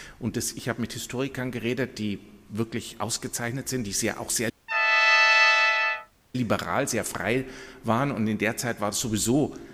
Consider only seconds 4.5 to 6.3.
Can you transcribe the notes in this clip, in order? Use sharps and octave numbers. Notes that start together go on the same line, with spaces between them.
B3 D#5 E5 A5